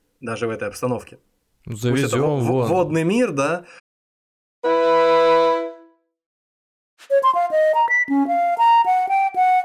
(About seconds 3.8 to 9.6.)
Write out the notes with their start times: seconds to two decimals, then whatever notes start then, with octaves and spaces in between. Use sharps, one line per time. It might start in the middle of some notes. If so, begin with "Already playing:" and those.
4.65 E4 B4
7.11 C#5
7.23 C6
7.35 F5
7.51 D#5
7.75 A#5
7.89 B6
8.09 C#4
8.28 F5
8.58 A#5
8.86 F#5
9.09 G5
9.36 F#5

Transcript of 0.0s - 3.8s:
даже в этой обстановке. Завезем вон. водный мир, да,